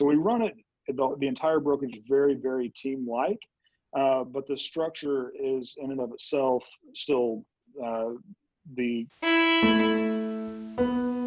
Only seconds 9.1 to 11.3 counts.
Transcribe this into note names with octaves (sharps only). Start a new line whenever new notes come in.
E4
A3
B3